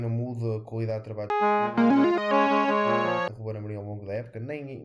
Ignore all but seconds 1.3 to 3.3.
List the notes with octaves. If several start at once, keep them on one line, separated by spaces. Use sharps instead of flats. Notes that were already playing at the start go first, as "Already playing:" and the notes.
Already playing: G#4
G#3
A#2
G#3 A#3
C#4
G#3
F4
G#3 D#5
C#4 C#5
G#3
G#3
A#2
F3